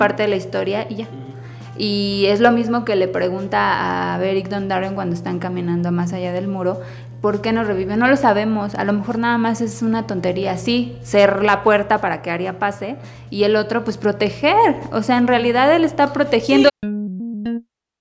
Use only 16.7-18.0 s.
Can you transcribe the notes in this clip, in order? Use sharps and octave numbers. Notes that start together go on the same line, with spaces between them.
G#3
F#3
A#3
G#3
A#3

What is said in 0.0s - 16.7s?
parte de la historia y ya. Y es lo mismo que le pregunta a Beric Dondarrion cuando están caminando más allá del muro. ¿Por qué no revive? No lo sabemos. A lo mejor nada más es una tontería. Sí, ser la puerta para que Arya pase. Y el otro, pues proteger. O sea, en realidad él está protegiendo.